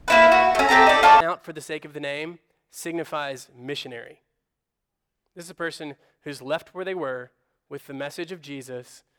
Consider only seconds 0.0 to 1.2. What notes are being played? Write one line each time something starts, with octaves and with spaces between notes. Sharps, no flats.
A#3 E4 B4
F#4
A3 C#4
C4 G4 A4 A#5
D#4 D5
F4 A4 C#5 D5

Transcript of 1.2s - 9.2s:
out for the sake of the name signifies missionary. This is a person who's left where they were with the message of Jesus